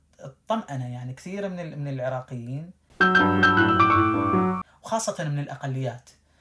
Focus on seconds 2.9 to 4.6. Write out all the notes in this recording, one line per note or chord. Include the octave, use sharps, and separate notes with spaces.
F#3 E6 G6
G2 E6 G6
F#3 E6 G6
A2 F#6
E6
A2 D6
C#6 E6
A2
G2
F#3